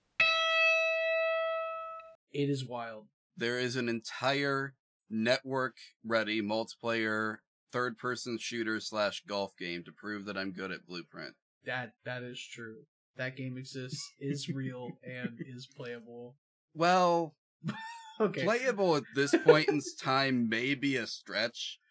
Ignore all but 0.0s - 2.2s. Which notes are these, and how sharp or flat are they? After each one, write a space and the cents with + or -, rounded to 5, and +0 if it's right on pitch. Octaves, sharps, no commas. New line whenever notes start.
E5 -20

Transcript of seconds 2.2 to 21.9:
It is wild. There is an entire network ready multiplayer third person shooter slash golf game to prove that I'm good at blueprint. That that is true. That game exists, is real, and is playable. Well, Okay. playable at this point in time may be a stretch.